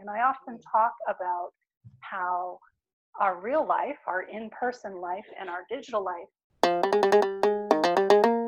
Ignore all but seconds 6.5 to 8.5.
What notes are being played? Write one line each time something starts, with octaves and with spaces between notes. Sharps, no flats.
F3
G3
G#3
G3
G#3
G3
G#3
D#3
F3
G3
G#3
A#3